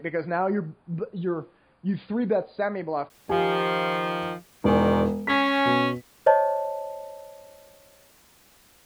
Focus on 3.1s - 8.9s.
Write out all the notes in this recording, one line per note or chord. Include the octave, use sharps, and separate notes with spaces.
D#3 F3 G4 G#5
E1 G#2 D#3 D5 G#5
C#4 B6
B2
C5 C#5 D#5 A5